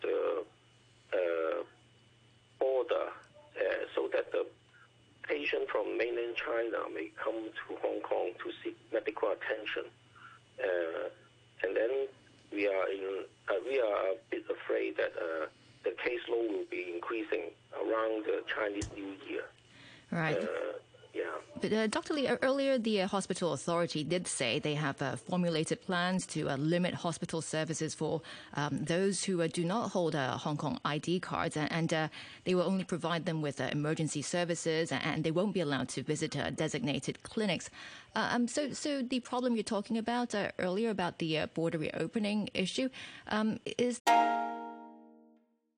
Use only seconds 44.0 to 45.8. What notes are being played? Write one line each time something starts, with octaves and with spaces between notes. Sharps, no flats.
A#3 D#4 G#4 A#4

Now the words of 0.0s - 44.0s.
the uh, border so that the patient from mainland China may come to Hong Kong to seek medical attention, and then we are in we are a bit afraid that the caseload will be increasing around the Chinese New Year. Right. Uh, yeah. But uh, Dr. Lee, earlier the uh, hospital authority did say they have uh, formulated plans to uh, limit hospital services for um, those who uh, do not hold Hong Kong ID cards, and, they will only provide them with emergency services, and they won't be allowed to visit designated clinics. Um, so, so the problem you're talking about earlier about the border reopening issue um, is